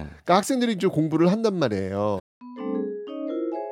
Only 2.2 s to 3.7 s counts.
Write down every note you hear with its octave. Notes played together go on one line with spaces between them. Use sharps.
B3
G3 A3 C4 D4 A4 C5
G#4
C#4 D#4 C#5 D#5
E4 F4 A#4 C5
G#4 C5 C#5 E5 G#5